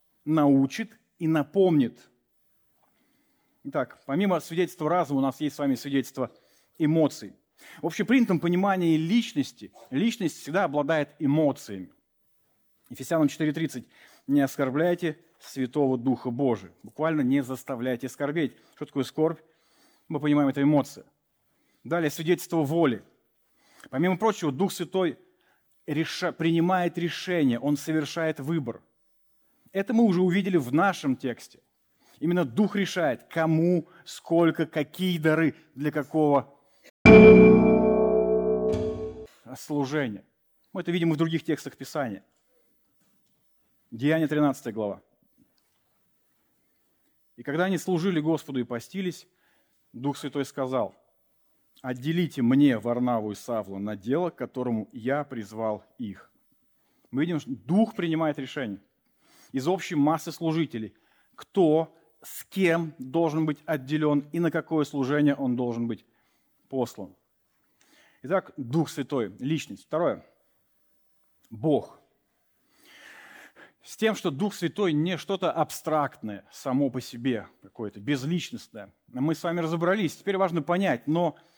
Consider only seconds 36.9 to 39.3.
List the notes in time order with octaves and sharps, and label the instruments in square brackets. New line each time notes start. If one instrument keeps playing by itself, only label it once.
[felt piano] B1 A3 D7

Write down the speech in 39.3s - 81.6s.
служения. Мы это видим и в других текстах Писания. Деяние 13 глава. И когда они служили Господу и постились, Дух Святой сказал, «Отделите мне Варнаву и Савлу на дело, к которому я призвал их». Мы видим, что Дух принимает решение из общей массы служителей, кто с кем должен быть отделен и на какое служение он должен быть послан. Итак, Дух Святой, личность. Второе. Бог– с тем, что Дух Святой не что-то абстрактное само по себе, какое-то безличностное. Мы с вами разобрались. Теперь важно понять, но